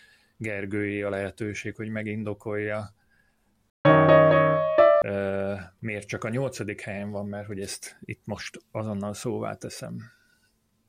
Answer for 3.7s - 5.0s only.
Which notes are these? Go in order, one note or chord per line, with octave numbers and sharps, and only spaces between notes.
F#2 D#3 C#5 D#5
C#5 D#5
C#5 D#5
D5 E5